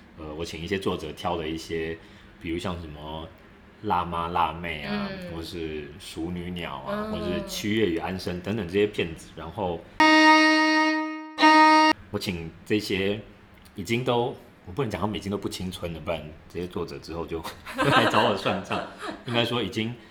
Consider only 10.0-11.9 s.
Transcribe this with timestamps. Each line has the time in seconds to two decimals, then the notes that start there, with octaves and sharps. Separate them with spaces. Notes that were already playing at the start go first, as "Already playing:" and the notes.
Already playing: D#4
11.39 D#4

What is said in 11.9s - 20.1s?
我请这些已经都我不能讲他们已经都不青春了，不然这些作者之后就来找我算账。应该说已经